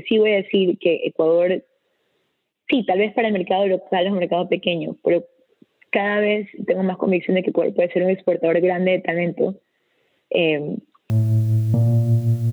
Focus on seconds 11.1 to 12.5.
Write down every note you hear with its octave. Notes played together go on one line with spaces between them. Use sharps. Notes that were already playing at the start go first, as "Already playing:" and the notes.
Already playing: A2
A#2